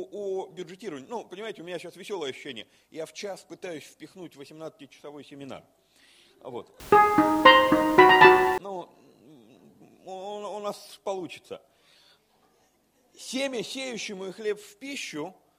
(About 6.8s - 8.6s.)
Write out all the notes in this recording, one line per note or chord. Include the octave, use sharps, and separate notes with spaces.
G#4
D#4
C5 A#5 C6
D#4
F#4 B5
A#5
F#4 A5 B5